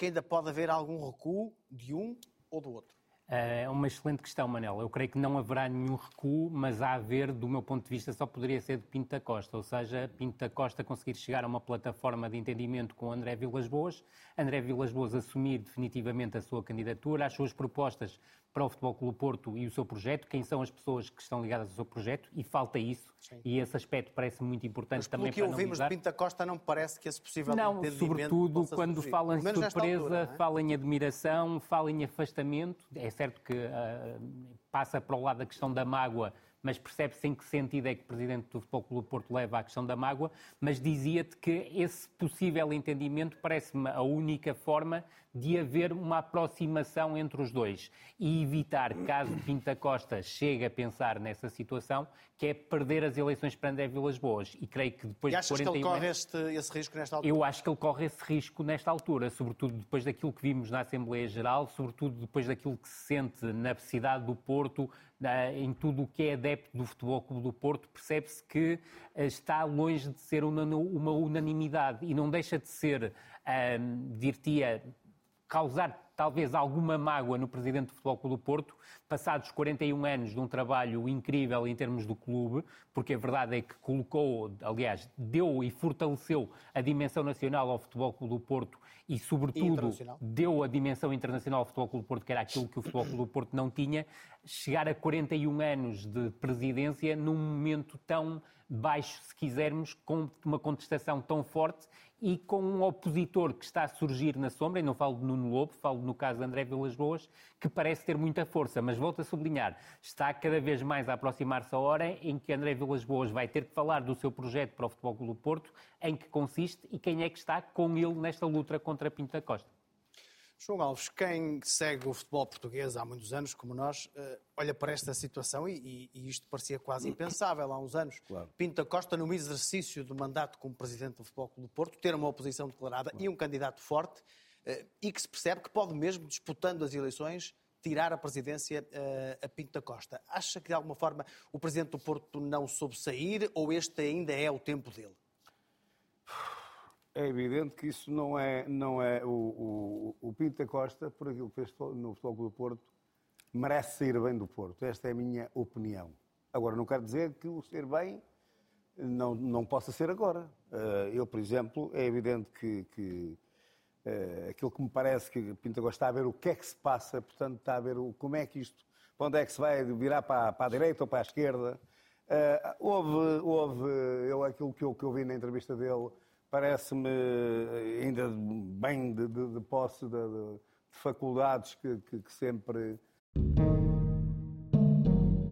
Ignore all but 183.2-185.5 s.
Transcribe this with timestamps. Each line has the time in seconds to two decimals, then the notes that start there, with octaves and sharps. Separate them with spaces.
183.36 G#1 D2
183.57 F#1 A2 D#3
184.73 D3 G#3 A3
185.05 F#1 D#3 F#3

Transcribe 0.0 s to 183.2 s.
que ainda pode haver algum recuo de um ou do outro? É uma excelente questão, Manel. Eu creio que não haverá nenhum recuo, mas a haver, do meu ponto de vista, só poderia ser de Pinto da Costa. Ou seja, Pinto da Costa conseguir chegar a uma plataforma de entendimento com André Vilas Boas, André Vilas Boas assumir definitivamente a sua candidatura, as suas propostas para o Futebol Clube Porto e o seu projeto, quem são as pessoas que estão ligadas ao seu projeto, e falta isso, Sim. e esse aspecto parece muito importante Mas também para que ouvimos de Pinta Costa não parece que esse possível Não, sobretudo quando surgir. fala em surpresa, altura, é? fala em admiração, fala em afastamento, é certo que uh, passa para o lado da questão da mágoa, mas percebe-se em que sentido é que o Presidente do Futebol Clube Porto leva à questão da mágoa, mas dizia-te que esse possível entendimento parece-me a única forma de haver uma aproximação entre os dois e evitar, caso Pinta Costa chegue a pensar nessa situação, que é perder as eleições para André Vilas Boas. E creio que depois e achas de 41 que ele corre este, esse risco nesta altura? Eu acho que ele corre esse risco nesta altura, sobretudo depois daquilo que vimos na Assembleia Geral, sobretudo depois daquilo que se sente na cidade do Porto, em tudo o que é adepto do Futebol Clube do Porto, percebe-se que eh, está longe de ser uma unanimidade e não deixa de ser, um, dir-te causar talvez alguma mágoa no presidente do Futebol Clube do Porto, passados 41 anos de um trabalho incrível em termos do clube, porque a verdade é que colocou, aliás, deu e fortaleceu a dimensão nacional ao Futebol Clube do Porto e, sobretudo, e deu a dimensão internacional ao Futebol Clube do Porto, que era aquilo que o Futebol Clube do Porto não tinha, chegar a 41 anos de presidência num momento tão baixo, se quisermos, com uma contestação tão forte e com um opositor que está a surgir na sombra, e não falo de Nuno Lobo, falo no caso de André Vilas Boas, que parece ter muita força, mas volto a sublinhar, está cada vez mais a aproximar-se a hora em que André Vilas Boas vai ter que falar do seu projeto para o Futebol Clube do Porto, em que consiste e quem é que está com ele nesta luta contra Pinto da Costa. João Alves, quem segue o futebol português há muitos anos, como nós, eh, olha para esta situação e, e isto parecia quase impensável há uns anos. Claro. Pinto Costa, no exercício do mandato como presidente do Futebol Clube do Porto, ter uma oposição declarada claro. e um candidato forte e que se percebe que pode mesmo, disputando as eleições, tirar a presidência eh, a Pinto da Costa. Acha que, de alguma forma, o presidente do Porto não soube sair ou este ainda é o tempo dele? É evidente que isso não é, não é o, o, o Pinto da Costa, por aquilo que fez no Futebol Clube do Porto, merece sair bem do Porto. Esta é a minha opinião. Agora, não quero dizer que o ser bem não, não possa ser agora. Eh, eu, por exemplo, é evidente que, que uh, aquilo que me parece que Pinto Costa está a ver o que é que se passa, portanto, está a ver o, como é que isto, para onde é que se vai virar para, para a direita ou para a esquerda. Uh, houve, houve eu, aquilo que eu, que eu vi na entrevista dele, parece-me ainda bem de, de, de posse de, de, faculdades que, que, que sempre